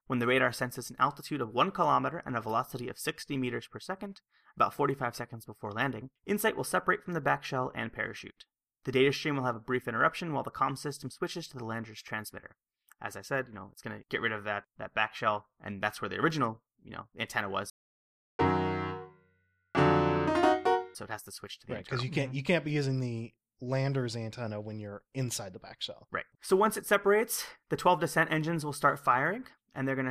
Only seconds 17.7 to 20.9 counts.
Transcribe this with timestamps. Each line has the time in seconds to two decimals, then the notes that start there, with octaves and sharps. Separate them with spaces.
18.39 F#2 D#3 F#3 F#4 A#4
19.75 F2 D3 F#3
20.27 D#4
20.35 F4
20.43 D#4 F#4
20.65 F#4 A#4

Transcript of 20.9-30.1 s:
So it has to switch to the right because you can't you can't be using the lander's antenna when you're inside the back shell. Right. So once it separates, the 12 descent engines will start firing, and they're going to